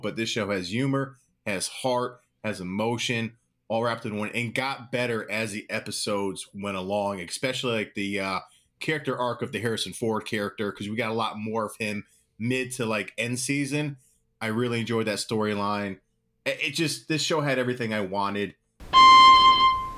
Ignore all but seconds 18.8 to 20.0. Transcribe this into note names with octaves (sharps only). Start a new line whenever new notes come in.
C6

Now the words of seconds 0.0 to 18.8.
But this show has humor, has heart, has emotion, all wrapped in one, and got better as the episodes went along, especially like the uh, character arc of the Harrison Ford character, because we got a lot more of him mid to like end season. I really enjoyed that storyline. It, it just this show had everything I wanted,